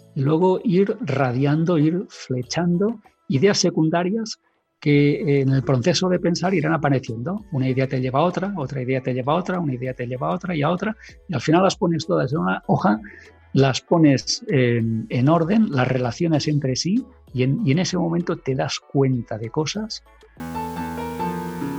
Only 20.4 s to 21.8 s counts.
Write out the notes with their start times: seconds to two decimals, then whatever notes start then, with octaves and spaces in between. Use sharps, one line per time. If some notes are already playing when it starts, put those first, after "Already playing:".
Already playing: E2
20.55 A4 A5
20.76 E2 A4 A5
20.97 A#4 A#5
21.19 F3 A4 A5
21.61 C#3